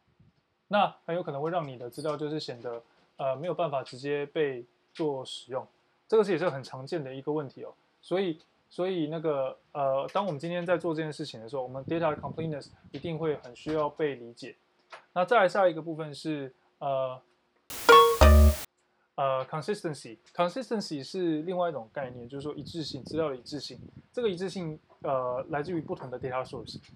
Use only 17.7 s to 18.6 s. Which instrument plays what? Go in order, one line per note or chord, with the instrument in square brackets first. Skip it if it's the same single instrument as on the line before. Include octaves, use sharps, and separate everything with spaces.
[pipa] A#4 C#6
[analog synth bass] D2 [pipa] D5 D#5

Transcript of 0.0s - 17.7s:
那很有可能会让你的资料就是显得呃没有办法直接被做使用，这个是也是很常见的一个问题哦。所以 所以那个呃，当我们今天在做这件事情的时候，我们 data completeness 一定会很需要被理解。那再来下一个部分是呃